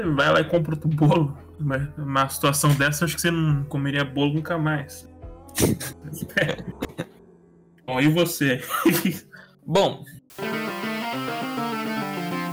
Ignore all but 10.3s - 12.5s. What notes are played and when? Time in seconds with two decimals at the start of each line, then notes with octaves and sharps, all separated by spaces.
10.38 G3 A3
10.46 F3
10.53 D#3 A3
10.67 F3 G3
10.82 D#3 A3
11.02 A#3
11.13 C3 C4
11.28 D#3 A#3
11.42 D#3 C4
11.57 D3 A#3
11.72 D3 A3
11.84 D#3 A3
11.97 D3 G3
12.17 F3
12.32 F3 C4